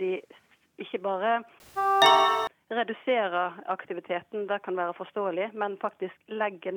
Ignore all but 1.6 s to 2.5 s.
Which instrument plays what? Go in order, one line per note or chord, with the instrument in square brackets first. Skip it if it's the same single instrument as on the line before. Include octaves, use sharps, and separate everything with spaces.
[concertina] G4
[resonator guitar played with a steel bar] A4 F#5 A#5 [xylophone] E5 C#6